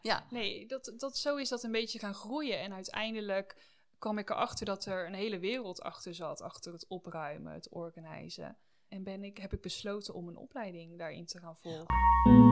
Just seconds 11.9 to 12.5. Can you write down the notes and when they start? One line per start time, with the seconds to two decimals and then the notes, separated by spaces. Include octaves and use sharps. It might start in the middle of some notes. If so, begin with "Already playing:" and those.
Already playing: B1 A#5 C#6
12.26 A#2 G#3 B3